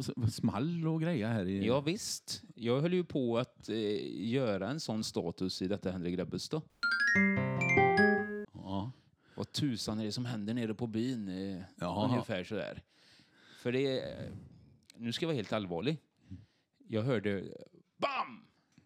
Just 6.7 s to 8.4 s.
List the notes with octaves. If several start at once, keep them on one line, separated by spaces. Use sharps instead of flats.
F6
G6
G#6
A#6
G3 C7
C3
F3 D7
C7
G4
G#3 G#6
G#3